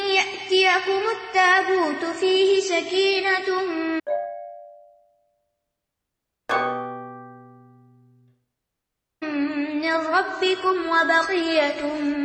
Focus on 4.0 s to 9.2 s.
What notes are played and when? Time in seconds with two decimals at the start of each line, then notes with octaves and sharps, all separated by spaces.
4.07 D5 F5 G5
6.49 B2 G4 C#6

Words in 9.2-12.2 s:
من ربكم وبقية